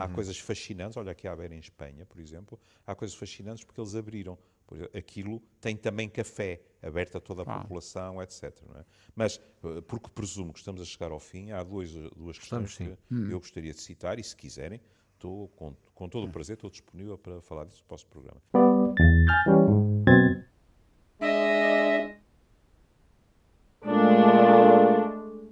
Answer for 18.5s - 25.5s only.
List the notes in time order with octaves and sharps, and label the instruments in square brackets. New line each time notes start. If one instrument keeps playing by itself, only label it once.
[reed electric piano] G3 B3 D5
E2 A6
G#5 F6 G6 A6
E3 G3 C#4
G#2
F#2 B2 F#3 C4 G#6 A6
[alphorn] G#3 [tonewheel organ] D4 [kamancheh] D#5 [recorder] E5
[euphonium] A#2 [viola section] G#3 A3 D4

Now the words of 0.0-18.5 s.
Há coisas fascinantes, olha aqui à beira em Espanha, por exemplo, há coisas fascinantes porque eles abriram. Aquilo tem também café, aberto a toda a ah. população, etc. É? Mas, eh, porque presumo que estamos a chegar ao fim, há duas, duas questões estamos, que uhum. eu gostaria de citar, e se quiserem, estou com, com todo o prazer, estou disponível para falar disso no próximo programa.